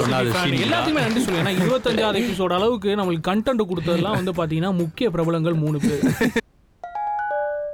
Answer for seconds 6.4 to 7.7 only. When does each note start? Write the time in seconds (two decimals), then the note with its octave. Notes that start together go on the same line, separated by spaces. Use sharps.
6.84 F5
6.95 G#5
7.07 G#5
7.19 F#6
7.31 D5